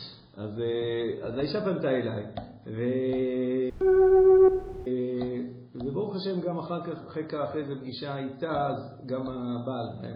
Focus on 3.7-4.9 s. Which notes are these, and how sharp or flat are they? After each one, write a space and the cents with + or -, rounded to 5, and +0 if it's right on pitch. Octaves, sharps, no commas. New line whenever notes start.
F#4 +35